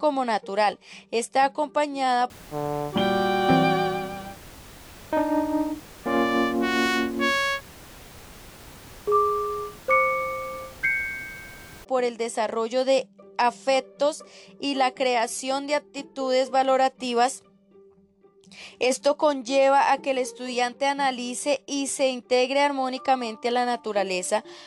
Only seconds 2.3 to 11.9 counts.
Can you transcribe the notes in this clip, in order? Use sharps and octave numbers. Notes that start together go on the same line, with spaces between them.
D3
A#2 G3 F#4 D5 G5 G7
E3 F#3 C4
D4 D#4
A#3 C#4 F4 D5
F#4
C#5
G#4 D6
C5 D6 C#7
G6 C7 C#7